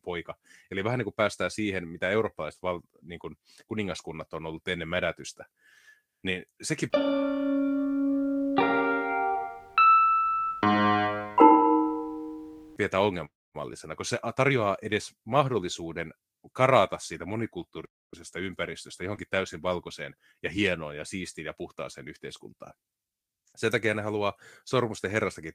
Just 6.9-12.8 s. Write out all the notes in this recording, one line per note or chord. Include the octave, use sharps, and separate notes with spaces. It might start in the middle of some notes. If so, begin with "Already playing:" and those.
C#4 D5
G4 A#4 F5
E6
G#2
D#4 A#4 G5 B5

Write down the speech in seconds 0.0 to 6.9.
poika. Eli vähän niin kuin päästään siihen, mitä eurooppalaiset val, niin kuin kuningaskunnat on ollut ennen mädätystä, niin sekin